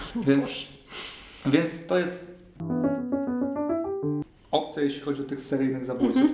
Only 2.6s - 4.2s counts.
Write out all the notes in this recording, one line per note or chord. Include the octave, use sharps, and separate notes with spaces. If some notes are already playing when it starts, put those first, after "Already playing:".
Already playing: G2 E3
B3
C#4
B3
C#4
B3
C#4
D4
E4
G4
D3